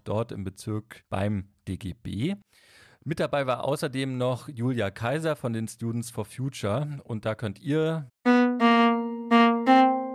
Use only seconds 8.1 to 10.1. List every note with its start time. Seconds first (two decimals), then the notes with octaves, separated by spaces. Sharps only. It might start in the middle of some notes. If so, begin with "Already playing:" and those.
8.26 B3
8.61 A#3
9.31 A#3
9.67 C4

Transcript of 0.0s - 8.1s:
dort im Bezirk beim DGB. Mit dabei war außerdem noch Julia Kaiser von den Students for Future und da könnt ihr,